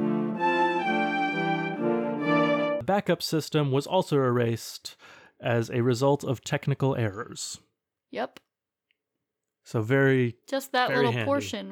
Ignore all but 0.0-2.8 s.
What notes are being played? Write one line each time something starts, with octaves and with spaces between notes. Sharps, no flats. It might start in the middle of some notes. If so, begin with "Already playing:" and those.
Already playing: D3 F3 A3
F3 C4 E4 A5
F3 A3 D4 G5
E3 G3 D4
D3 F3 A#3 D4
E3 A#3 D4 D5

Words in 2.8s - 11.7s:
backup system was also erased as a result of technical errors. Yep. So very, Just that Very little handy. portion,